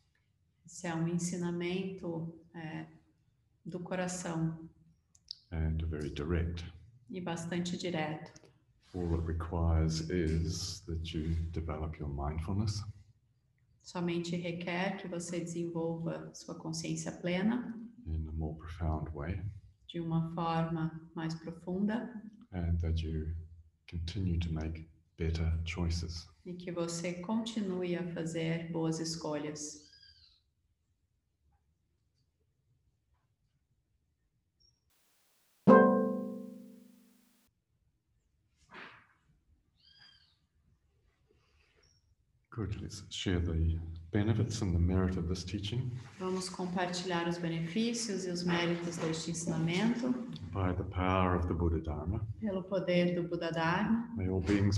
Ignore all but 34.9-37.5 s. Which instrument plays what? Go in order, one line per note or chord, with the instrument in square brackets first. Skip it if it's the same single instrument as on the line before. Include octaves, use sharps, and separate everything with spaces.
[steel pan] G3 A3 B3 B4 C5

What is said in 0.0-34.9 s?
Esse é um ensinamento é, do coração and very direct. e bastante direto. All it requires is that you develop your mindfulness Somente requer que você desenvolva sua consciência plena in a more profound way de uma forma mais profunda and that you continue to make better choices. e que você continue a fazer boas escolhas.